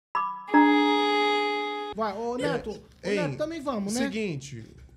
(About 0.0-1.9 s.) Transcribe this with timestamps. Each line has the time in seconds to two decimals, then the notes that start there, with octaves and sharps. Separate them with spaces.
0.15 B5 D6
0.54 D4 G#4 A#5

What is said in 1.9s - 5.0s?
Vai, ô Neto, ô, Ei, Neto, também vamos, né? Seguinte,